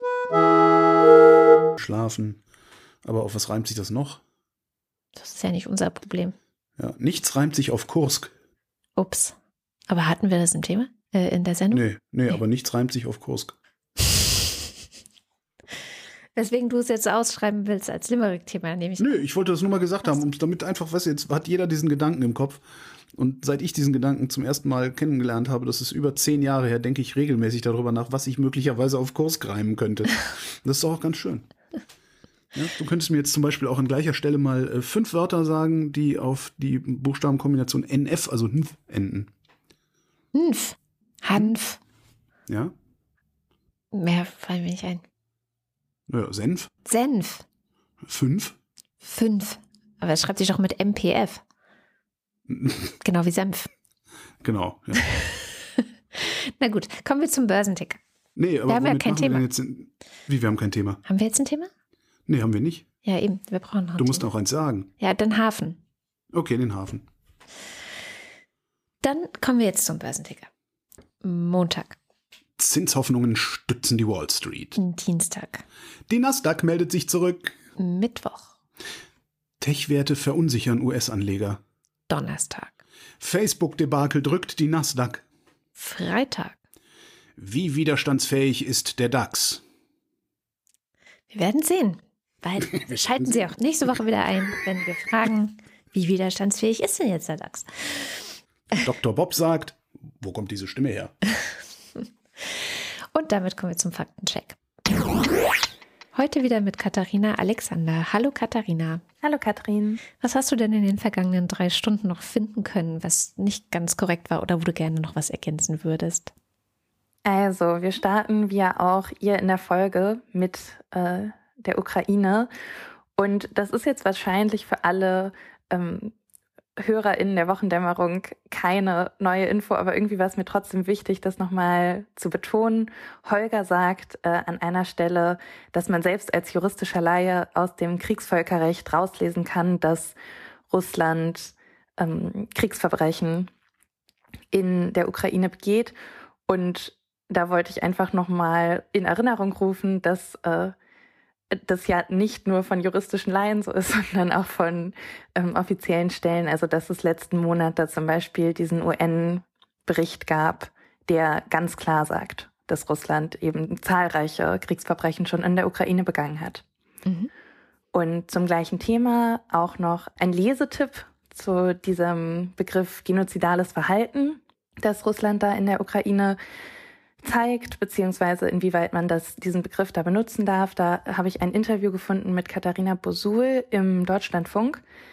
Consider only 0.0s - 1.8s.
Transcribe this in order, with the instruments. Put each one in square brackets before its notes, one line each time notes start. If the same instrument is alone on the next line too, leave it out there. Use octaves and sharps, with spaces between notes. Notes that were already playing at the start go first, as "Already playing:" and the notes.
[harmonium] B4
E3 G#4 E5
[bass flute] A#4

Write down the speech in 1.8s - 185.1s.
schlafen. Aber auf was reimt sich das noch? Das ist ja nicht unser Problem. Ja, nichts reimt sich auf Kursk. Ups. Aber hatten wir das im Thema? Äh, in der Sendung? Nee, nee, aber nichts reimt sich auf Kursk. Weswegen du es jetzt ausschreiben willst als Limerick-Thema, nehme ich. Nö, ich wollte das nur mal gesagt haben, um damit einfach, weißt du, jetzt hat jeder diesen Gedanken im Kopf. Und seit ich diesen Gedanken zum ersten Mal kennengelernt habe, das ist über zehn Jahre her, denke ich regelmäßig darüber nach, was ich möglicherweise auf Kursk reimen könnte. Das ist doch auch ganz schön. Ja, du könntest mir jetzt zum Beispiel auch an gleicher Stelle mal äh, fünf Wörter sagen, die auf die Buchstabenkombination NF, also NF, enden. Hanf. Hanf. Ja? Mehr fallen mir nicht ein. Naja, Senf. Senf. Fünf. Fünf. Aber es schreibt sich doch mit MPF. genau wie Senf. Genau. Ja. Na gut, kommen wir zum Börsenticker. Nee, aber Wir haben ja kein Thema. Jetzt, wie, wir haben kein Thema. Haben wir jetzt ein Thema? Nee, haben wir nicht. Ja, eben. Wir brauchen noch Du musst Thema. auch eins sagen. Ja, dann Hafen. Okay, den Hafen. Dann kommen wir jetzt zum Börsenticker. Montag, Zinshoffnungen stützen die Wall Street. Dienstag, Die Nasdaq meldet sich zurück. Mittwoch, Tech-Werte verunsichern US-Anleger. Donnerstag, Facebook-Debakel drückt die Nasdaq. Freitag. Wie widerstandsfähig ist der DAX? Wir werden sehen. Weil schalten Sie auch nächste Woche wieder ein, wenn wir fragen, wie widerstandsfähig ist denn jetzt der DAX? Dr. Bob sagt, wo kommt diese Stimme her? Und damit kommen wir zum Faktencheck. Heute wieder mit Katharina Alexander. Hallo Katharina. Hallo Katrin. Was hast du denn in den vergangenen drei Stunden noch finden können, was nicht ganz korrekt war oder wo du gerne noch was ergänzen würdest? Also, wir starten wie ja auch ihr in der Folge mit äh, der Ukraine. Und das ist jetzt wahrscheinlich für alle ähm, HörerInnen der Wochendämmerung keine neue Info, aber irgendwie war es mir trotzdem wichtig, das nochmal zu betonen. Holger sagt äh, an einer Stelle, dass man selbst als juristischer Laie aus dem Kriegsvölkerrecht rauslesen kann, dass Russland ähm, Kriegsverbrechen in der Ukraine begeht. Und da wollte ich einfach nochmal in Erinnerung rufen, dass äh, das ja nicht nur von juristischen Laien so ist, sondern auch von ähm, offiziellen Stellen. Also dass es letzten Monat da zum Beispiel diesen UN-Bericht gab, der ganz klar sagt, dass Russland eben zahlreiche Kriegsverbrechen schon in der Ukraine begangen hat. Mhm. Und zum gleichen Thema auch noch ein Lesetipp zu diesem Begriff genozidales Verhalten, das Russland da in der Ukraine zeigt, beziehungsweise inwieweit man das, diesen Begriff da benutzen darf. Da habe ich ein Interview gefunden mit Katharina Bosul im Deutschlandfunk.